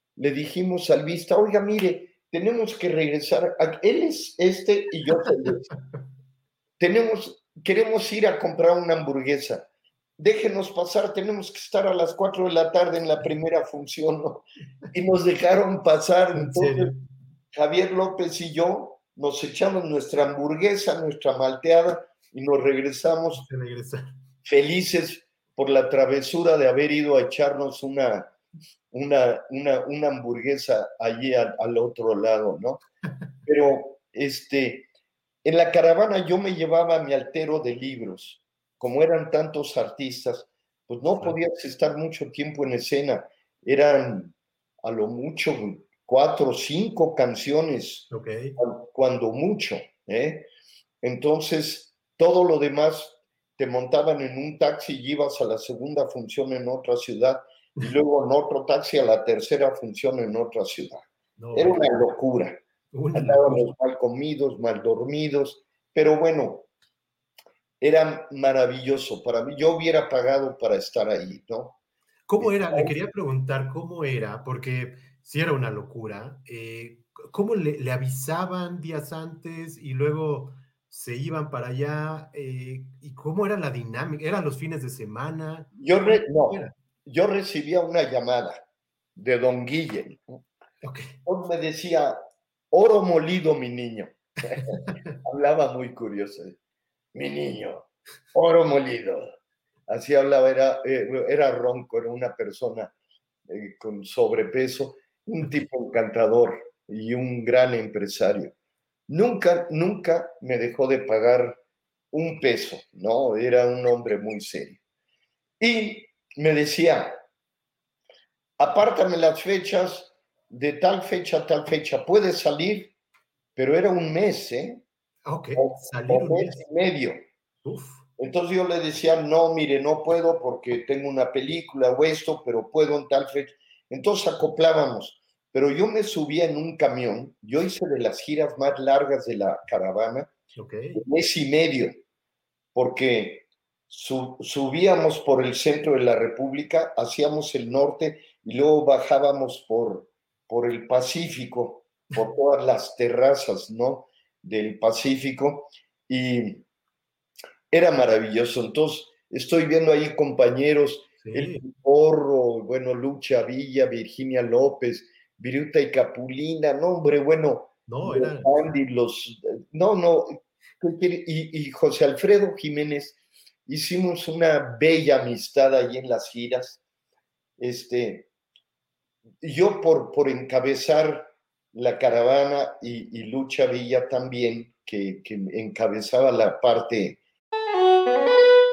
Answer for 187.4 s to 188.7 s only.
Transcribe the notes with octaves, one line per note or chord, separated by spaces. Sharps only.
A4
G#4
F#4
B3
C#4
B4
B4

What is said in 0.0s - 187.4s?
le dijimos al vista, oiga, mire, tenemos que regresar. Él es este y yo soy tenemos, queremos ir a comprar una hamburguesa déjenos pasar, tenemos que estar a las 4 de la tarde en la primera función, ¿no? Y nos dejaron pasar. Entonces, Javier López y yo nos echamos nuestra hamburguesa, nuestra malteada y nos regresamos felices por la travesura de haber ido a echarnos una, una, una, hamburguesa allí al, al, otro lado, ¿no? Pero este, en la caravana yo me llevaba mi altero de libros como eran tantos artistas, pues no podías estar mucho tiempo en escena. Eran a lo mucho cuatro o cinco canciones, cuando mucho. ¿eh? Entonces, todo lo demás te montaban en un taxi y ibas a la segunda función en otra ciudad y luego en otro taxi a la tercera función en otra ciudad. Era una locura. Andábamos mal comidos, mal dormidos, pero bueno, era maravilloso para mí. Yo hubiera pagado para estar ahí, ¿no? ¿Cómo era? Le quería preguntar cómo era, porque si era una locura. Eh, ¿Cómo le, avisaban días antes y luego se iban para allá? Eh, ¿Y cómo era la dinámica? ¿Eran los fines de semana? Yo, no, yo recibía una llamada de don Guillem. Okay. me decía, oro molido, mi niño. Hablaba muy curioso mi niño, oro molido. Así hablaba, era, eh, era ronco, era una persona con sobrepeso, un tipo encantador y un gran empresario. Nunca, nunca me dejó de pagar un peso, ¿no? Era un hombre muy serio. Y me decía, apártame las fechas, de tal fecha a tal fecha, puedes salir, pero era un mes, ¿eh? Ok, salir un mes y medio. Entonces yo le decía, no, mire, no puedo porque tengo una película o esto, pero puedo en tal fecha. Entonces acoplábamos. Pero yo me subía en un camión, yo hice de las giras más largas de la caravana, un mes y medio, porque subíamos por el centro de la República, hacíamos el norte y luego bajábamos por, por el Pacífico, por todas las terrazas, ¿no? Del Pacífico y era maravilloso. Entonces, estoy viendo ahí compañeros, el Porro, bueno, Lucha Villa, Virginia López, Viruta y Capulina, no, hombre, bueno, no, los, no, no, y, y José Alfredo Jiménez, hicimos una bella amistad ahí en las giras. Este, yo por, por encabezar la caravana y, Lucha Villa también, que, encabezaba la parte